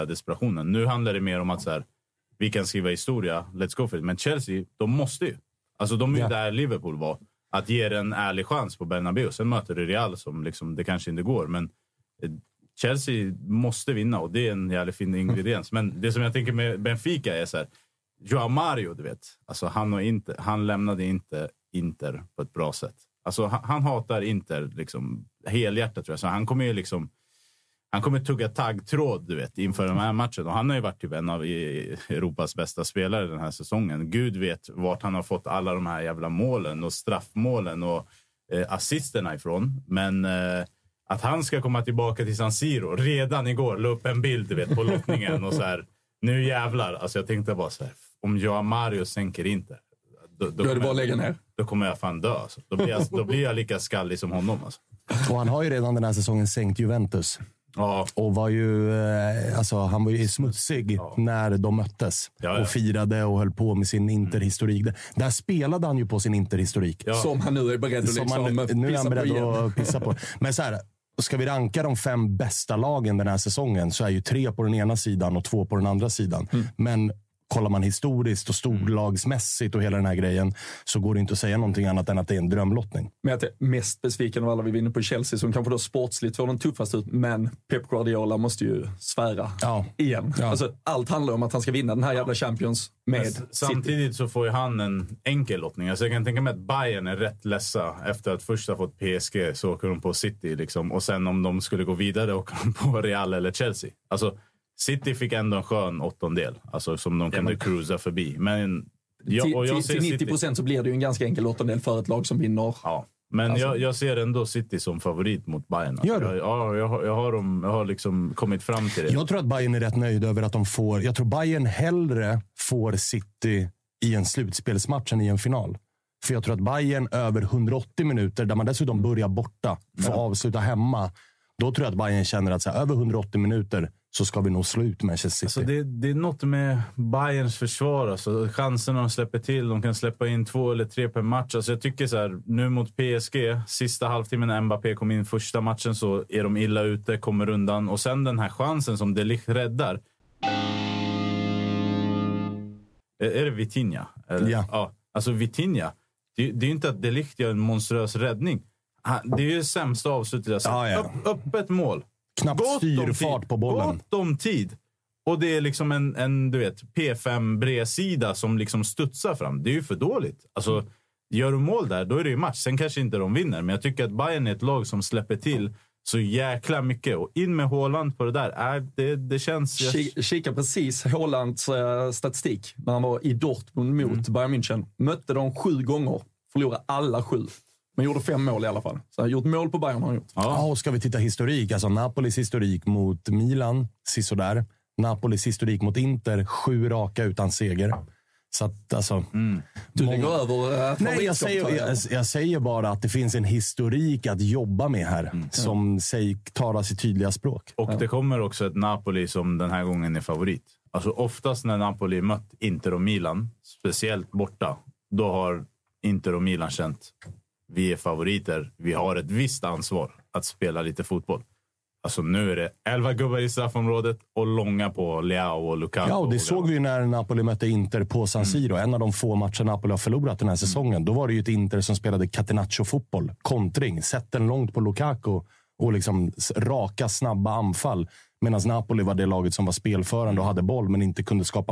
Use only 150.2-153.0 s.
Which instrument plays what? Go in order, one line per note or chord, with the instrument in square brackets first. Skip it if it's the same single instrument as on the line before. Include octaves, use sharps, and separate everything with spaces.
[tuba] G#2 [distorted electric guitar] F3 E5 [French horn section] C4 D4 [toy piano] C5 G5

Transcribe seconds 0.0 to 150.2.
desperationen. Nu handlar det mer om att så här, vi kan skriva historia, let's go for it. Men Chelsea, de måste ju. Alltså de är ju Ja. där Liverpool var. Att ge det en ärlig chans på Bernabéu. Sen möter du Real som liksom, det kanske inte går, men eh, Chelsea måste vinna och det är en jävligt fin ingrediens. Men det som jag tänker med Benfica är så här. Joao Mario, du vet. Alltså han, och inte, han lämnade inte Inter på ett bra sätt. Alltså han, han hatar Inter liksom, helhjärtat tror jag. Så han kommer ju liksom han kommer tugga taggtråd du vet, inför den här matchen. Och han har ju varit typ en av Europas bästa spelare den här säsongen. Gud vet vart han har fått alla de här jävla målen och straffmålen och eh, assisterna ifrån. Men eh, att han ska komma tillbaka till San Siro redan igår, la upp en bild du vet, på lottningen och så här. Nu jävlar. Alltså jag tänkte bara så här. Om Joao Mario sänker inte. Då, då, Då är det bara att jag- lägga ner. Då kommer jag fan dö. Alltså. Då, blir jag, då blir jag lika skallig som honom. Alltså. Och han har ju redan den här säsongen sänkt Juventus. Ja, Och var ju, eh, alltså, han var ju smutsig när de möttes. Ja, ja. Och firade och höll på med sin Interhistorik. Där- Där spelade han ju på sin Interhistorik. Ja. Som han nu är beredd att Som liksom han, nu är pissa han på beredd igen. att pissa på. Men så här, ska vi ranka de fem bästa lagen den här säsongen så är ju tre på den ena sidan och två på den andra sidan. Mm. Men kollar man historiskt och storlagsmässigt och hela den här grejen så går det inte att säga någonting annat än att det är en drömlottning. Men att jag är mest besviken av alla vi vinner på Chelsea, som kanske då sportsligt får den tuffast ut, men Pep Guardiola måste ju svära Ja. igen. Ja. Alltså, allt handlar om att han ska vinna den här jävla Champions med Men. Samtidigt så får ju han en enkel lottning. Alltså jag kan tänka mig att Bayern är rätt ledsa efter att först ha fått PSG så åker de på City. Liksom. Och sen om de skulle gå vidare åker de på Real eller Chelsea. Alltså City fick ändå en skön åttondel. Alltså som de kunde cruisa förbi. Men jag, till, och jag till, ser till 90 City, procent så blir det ju en ganska enkel åttondel för ett lag som vinner. Ja. Men Alltså- jag, jag ser ändå City som favorit mot Bayern. Alltså, Gör du? Jag, ja, jag, har- jag har, dem, jag har liksom kommit fram till det. Jag tror att Bayern är rätt nöjd över att de får... Jag tror Bayern hellre får City i en slutspelsmatch än i en final. För jag tror att Bayern över 180 minuter, där man dessutom börjar borta, får avsluta hemma. Då tror jag att Bayern känner att så här, över 180 minuter så ska vi nog slå ut Manchester City. Alltså det, det är något med Bayerns försvar. Alltså, chanserna de släpper till. De kan släppa in två eller tre per match. Alltså jag tycker så här, nu mot PSG, sista halvtimmen när Mbappé kom in första matchen så är de illa ute, kommer undan. Och sen den här chansen som De Ligt räddar.